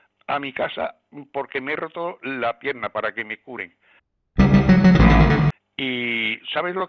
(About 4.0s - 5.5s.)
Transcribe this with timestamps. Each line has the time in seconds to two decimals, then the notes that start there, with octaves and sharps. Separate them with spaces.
4.38 C#2 C#3 G3
4.54 G3
4.69 F#3
4.84 F#3
4.95 D#3
4.99 A1 A2 E3
5.10 D3
5.20 D#3
5.30 D3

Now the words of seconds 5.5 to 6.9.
¿Y sabes lo